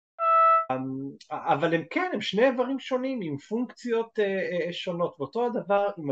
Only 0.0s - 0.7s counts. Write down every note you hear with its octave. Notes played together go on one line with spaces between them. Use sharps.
E5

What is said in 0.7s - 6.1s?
אבל הם כן, הם שני איברים שונים עם פונקציות אה, אה, שונות, ואותו הדבר עם